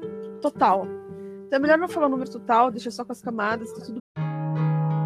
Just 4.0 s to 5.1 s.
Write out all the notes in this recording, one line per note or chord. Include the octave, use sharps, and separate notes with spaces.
D#3 A#3 C#4 G#4
D#3 A#3 C#4 G#4 B4
G#3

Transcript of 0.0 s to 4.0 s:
total. Então é melhor não falar o número total, deixa só com as camadas, tá tudo